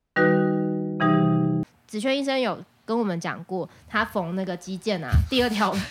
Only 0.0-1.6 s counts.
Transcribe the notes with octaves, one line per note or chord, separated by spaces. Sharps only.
D#3 G3 D#4 F#4 B4
C3 E3 G3 D#4 G4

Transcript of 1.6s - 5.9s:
子轩医生有跟我们讲过，他缝那个肌腱啊，第二条